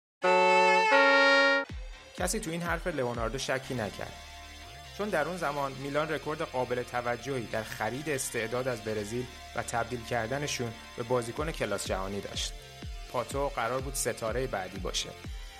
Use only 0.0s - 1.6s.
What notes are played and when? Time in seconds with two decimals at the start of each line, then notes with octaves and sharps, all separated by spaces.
0.24 F#3 A4
0.92 C#4 A#4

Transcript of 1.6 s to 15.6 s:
کسی تو این حرف لئوناردو شکی نکرد. چون در اون زمان میلان رکورد قابل توجهی در خرید استعداد از برزیل و تبدیل کردنشون به بازیکن کلاس جهانی داشت. پاتو قرار بود ستاره بعدی باشه.